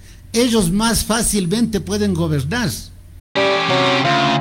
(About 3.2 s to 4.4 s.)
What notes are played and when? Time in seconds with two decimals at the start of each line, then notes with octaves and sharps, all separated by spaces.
3.36 G3 C#4 G4
3.70 C3 F#3
4.05 D2 C#3 F4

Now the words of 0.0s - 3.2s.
ellos más fácilmente pueden gobernar.